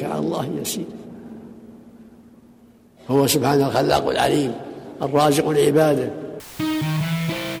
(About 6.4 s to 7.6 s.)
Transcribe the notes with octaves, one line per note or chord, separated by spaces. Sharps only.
D#4
D#3
E3
E4 C5